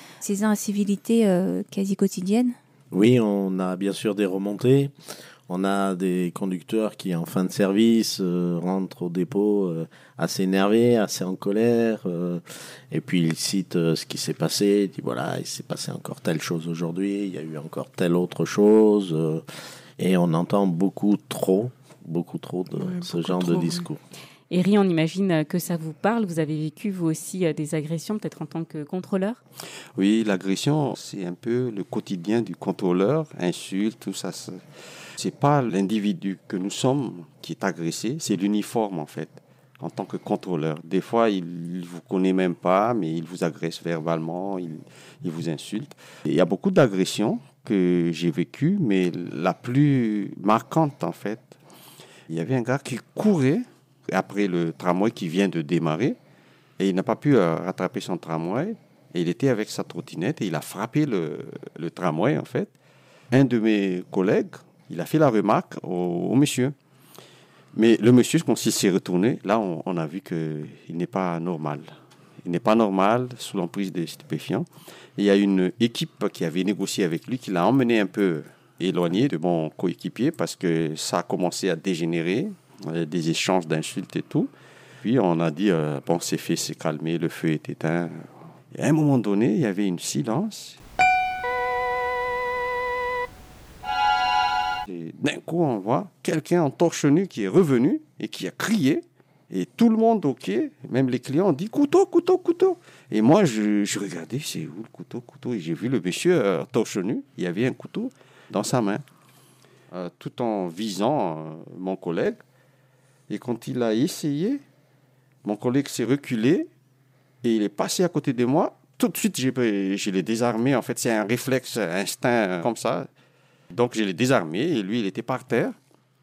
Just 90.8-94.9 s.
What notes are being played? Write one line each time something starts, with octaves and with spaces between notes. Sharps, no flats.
F#5 D7
B4
F#5 G#5 B5 F6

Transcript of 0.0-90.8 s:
ces incivilités euh, quasi quotidiennes? Oui, on a bien sûr des remontées. On a des conducteurs qui, en fin de service, euh, rentrent au dépôt euh, assez énervés, assez en colère. euh, et puis ils citent euh, ce qui s'est passé. Ils disent voilà, il s'est passé encore telle chose aujourd'hui, il y a eu encore telle autre chose. euh, et on entend beaucoup trop, beaucoup trop de Ouais, ce genre trop, de oui. Eri, on imagine que ça vous parle. Vous avez vécu vous aussi euh, des agressions, peut-être en tant que contrôleur? Oui, l'agression, c'est un peu le quotidien du contrôleur, insulte, tout ça. c'est- pas l'individu que nous sommes qui est agressé, c'est l'uniforme en fait. En tant que contrôleur, des fois il vous connaît même pas, mais il vous agresse verbalement, il, vous insulte. Il y a beaucoup d'agressions que j'ai vécues, mais la plus marquante en fait, il y avait un gars qui courait après le tramway qui vient de démarrer. Et il n'a pas pu euh, rattraper son tramway. Et il était avec sa trottinette et il a frappé le, tramway, en fait. Un de mes collègues, il a fait la remarque au, monsieur. Mais le monsieur, quand il s'est retourné, là, on, a vu qu'il n'est pas normal. Il n'est pas normal sous l'emprise des stupéfiants. Il y a une équipe qui avait négocié avec lui, qui l'a emmené un peu éloigné de mon coéquipier parce que ça a commencé à dégénérer, des échanges d'insultes et tout. Puis on a dit, euh, bon, c'est fait, c'est calmé, le feu est éteint. Et à un moment donné, il y avait une silence.